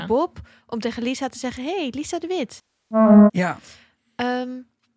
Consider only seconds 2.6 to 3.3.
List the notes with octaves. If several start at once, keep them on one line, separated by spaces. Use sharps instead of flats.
A3
G#3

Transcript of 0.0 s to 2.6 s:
door Bob om tegen Lisa te zeggen: Hey, Lisa de Wit.